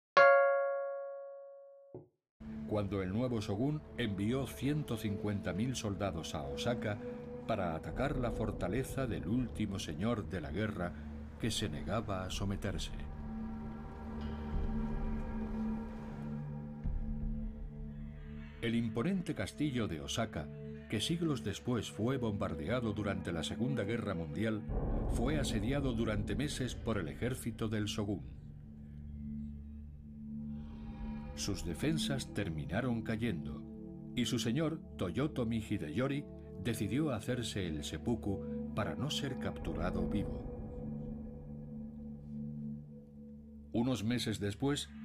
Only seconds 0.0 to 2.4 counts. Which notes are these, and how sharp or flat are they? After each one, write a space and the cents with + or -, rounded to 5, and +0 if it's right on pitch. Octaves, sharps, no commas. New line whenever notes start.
C#5 +0 F5 +0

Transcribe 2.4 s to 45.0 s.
cuando el nuevo shogun envió 150.000 soldados a Osaka para atacar la fortaleza del último señor de la guerra que se negaba a someterse. El imponente castillo de Osaka, que siglos después fue bombardeado durante la Segunda Guerra Mundial, fue asediado durante meses por el ejército del shogun. Sus defensas terminaron cayendo, y su señor, Toyotomi Hideyori, decidió hacerse el seppuku para no ser capturado vivo. Unos meses después,